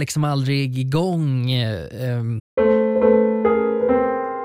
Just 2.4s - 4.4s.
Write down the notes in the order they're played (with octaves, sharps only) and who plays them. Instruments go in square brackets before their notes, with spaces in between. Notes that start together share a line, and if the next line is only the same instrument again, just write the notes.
[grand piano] A3 [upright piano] C5
[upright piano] C5
[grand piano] A3 [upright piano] B4
[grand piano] G#4 [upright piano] A#4
[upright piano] B4
[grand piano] C4 [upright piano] A#4